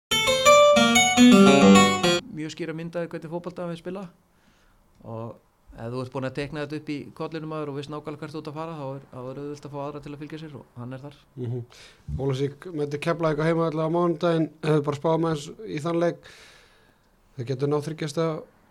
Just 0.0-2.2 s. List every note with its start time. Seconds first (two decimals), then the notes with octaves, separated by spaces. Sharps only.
0.11 A4
0.27 C5
0.46 D5
0.76 A#3
0.95 F#5
1.17 B3
1.32 G3
1.46 C#3
1.61 G2
1.75 F#4
2.04 F3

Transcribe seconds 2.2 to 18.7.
mjög skýra myndaði hvernig fótbolta við spila og ef þú ert búin að tekna þetta upp í kollinum aður og veist nákvæmlega hvert þú ert að fara þá er, þá er auðvitað að fá aðra til að fylgja sér og hann er þar mm -hmm. Ólasík með kepla eitthvað heima allavega á mánudaginn hefur bara spáð með í þann leik það getur náð þryggjast að